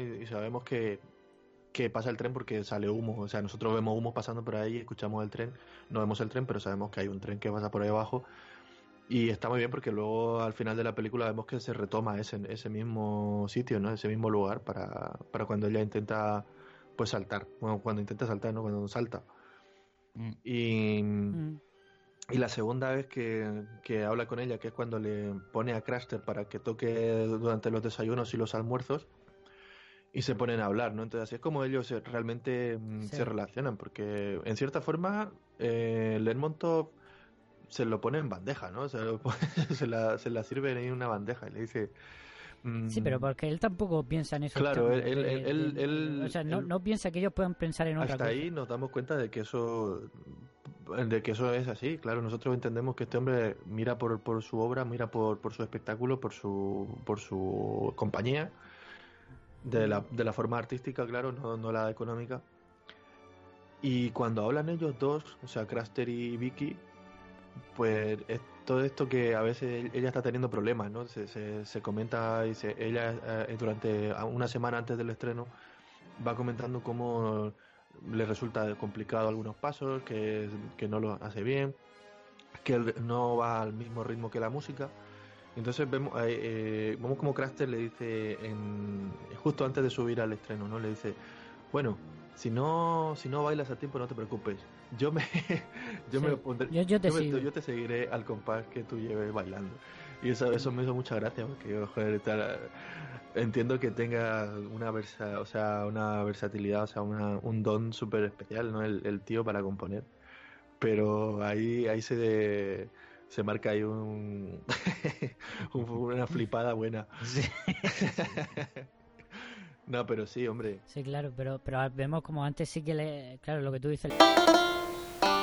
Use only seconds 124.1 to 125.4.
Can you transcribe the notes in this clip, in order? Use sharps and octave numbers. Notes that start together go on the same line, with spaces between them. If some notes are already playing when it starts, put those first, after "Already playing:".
Already playing: E3 A3 D4
E4 G4
F4
E4
F4
G3 D4